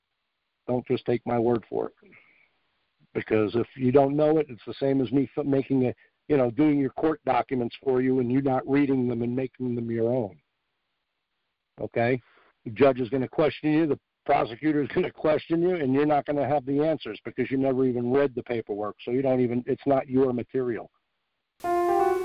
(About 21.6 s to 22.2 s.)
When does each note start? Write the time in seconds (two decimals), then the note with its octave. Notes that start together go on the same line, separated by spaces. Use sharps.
21.64 F4
21.88 G4
21.99 F#4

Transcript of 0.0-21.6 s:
Don't just take my word for it. Because if you don't know it, it's the same as me making a you know, doing your court documents for you and you not reading them and making them your own. Okay? Judge is going to question you, the prosecutor is going to question you, and you're not going to have the answers because you never even read the paperwork. So you don't even, it's not your material.